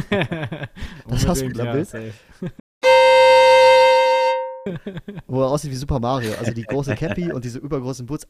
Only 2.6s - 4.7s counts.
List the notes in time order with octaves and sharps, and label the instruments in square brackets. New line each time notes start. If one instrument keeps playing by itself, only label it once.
[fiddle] C5 A#5